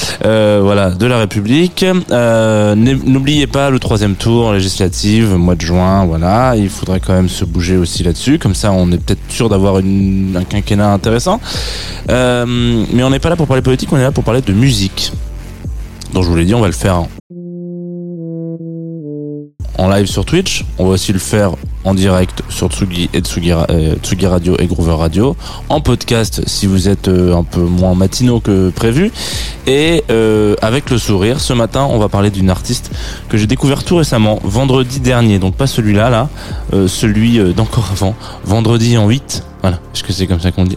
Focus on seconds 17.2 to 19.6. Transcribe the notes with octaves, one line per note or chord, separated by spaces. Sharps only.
F3
E3
E3
D3